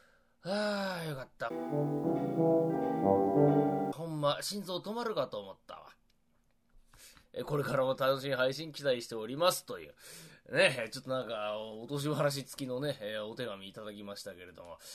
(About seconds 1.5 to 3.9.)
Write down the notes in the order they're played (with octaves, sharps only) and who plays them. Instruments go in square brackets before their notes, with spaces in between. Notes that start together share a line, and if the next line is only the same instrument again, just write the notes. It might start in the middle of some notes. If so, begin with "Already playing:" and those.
Already playing: [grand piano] E3 B3 E4 G4
[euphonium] D3
[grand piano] C#3 G3 C#4 F#4 [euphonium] E3
[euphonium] E3
[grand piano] E3 A#3 C#4 G4
[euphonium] G2
[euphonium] D3 [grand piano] G3 C#4 G4 A#4 E5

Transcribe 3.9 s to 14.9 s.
ほんま、心臓止まるかと思ったわ。これからも楽しい配信期待しておりますという。ね、ちょっとなんか、お年話付きのね、お手紙いただきましたけれども。